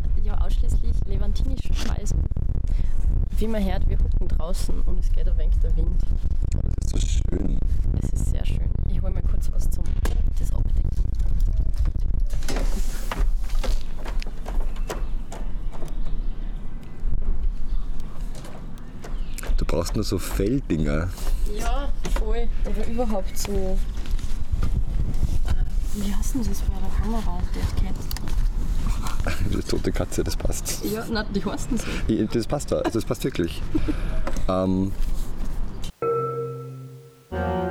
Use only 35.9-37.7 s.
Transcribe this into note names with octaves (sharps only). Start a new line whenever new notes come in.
C3 A#4
E2 F3 F#3 A#3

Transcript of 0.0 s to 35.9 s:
ja ausschließlich levantinische Speisen. Wie man hört, wir hucken draußen und es geht ein wenig der Wind. Das ist so schön. Es ist sehr schön. Ich hole mir kurz was zum das Abdecken. Brauchst nur so Felddinger. Ja, voll. Oder überhaupt so. Äh, wie heißen sie es bei der Kamera? Dead Cat. Die tote Katze, das passt. Ja, na, die heißen so. Ich- Das passt da, das passt wirklich. ähm,